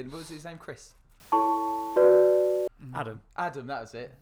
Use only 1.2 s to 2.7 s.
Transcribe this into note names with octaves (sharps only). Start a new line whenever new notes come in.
E4 A4 C#5 A5 C#6
F#4 B4 D5